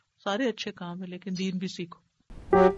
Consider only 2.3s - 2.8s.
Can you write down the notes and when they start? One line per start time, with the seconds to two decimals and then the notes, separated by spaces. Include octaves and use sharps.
2.53 F#3 G4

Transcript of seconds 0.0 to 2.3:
سارے اچھے کام ہے لیکن دین بھی سیکھو۔